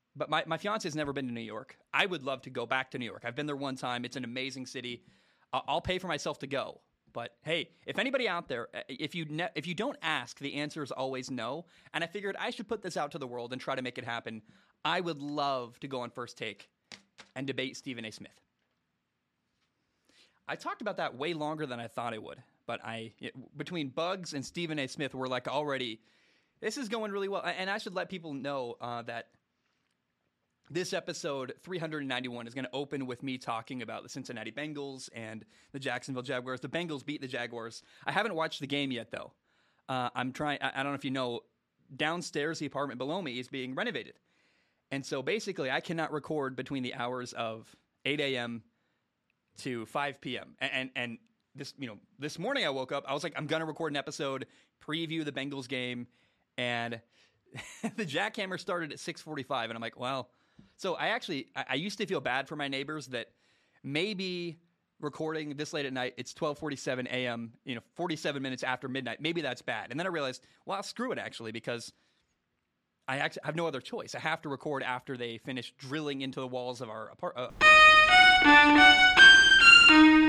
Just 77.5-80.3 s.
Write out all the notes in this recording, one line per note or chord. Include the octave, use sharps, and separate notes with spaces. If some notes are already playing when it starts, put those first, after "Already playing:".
D#5
F#5
D4
F#5
G6
F6
D#4